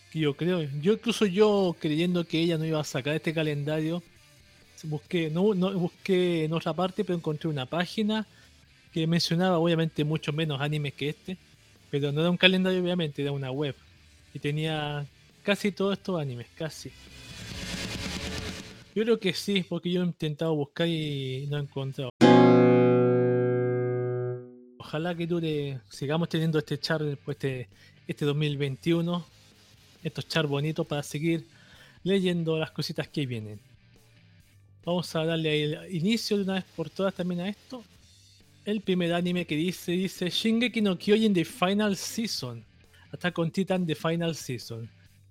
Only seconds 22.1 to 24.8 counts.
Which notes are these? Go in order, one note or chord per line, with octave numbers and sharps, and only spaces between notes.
B2 F3 C#4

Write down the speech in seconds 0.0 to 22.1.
yo creo. Yo incluso yo creyendo que ella no iba a sacar este calendario, busqué, no, no busqué en otra parte, pero encontré una página que mencionaba obviamente mucho menos animes que este, pero no era un calendario obviamente, era una web. Y tenía casi todos estos animes, casi. Yo creo que sí, porque yo he intentado buscar y no he encontrado.